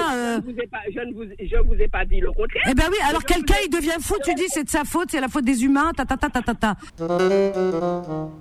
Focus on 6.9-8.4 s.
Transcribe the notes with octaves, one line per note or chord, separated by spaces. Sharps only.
E3
F3
F#3
G3
F#3
E3
F3
D#3